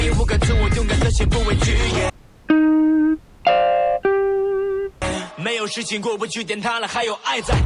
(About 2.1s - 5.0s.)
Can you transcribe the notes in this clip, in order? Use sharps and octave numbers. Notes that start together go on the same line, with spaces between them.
D#4
C5 D5 F5
G4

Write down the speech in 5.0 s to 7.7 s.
没有事情过不去，点塌了还有爱在。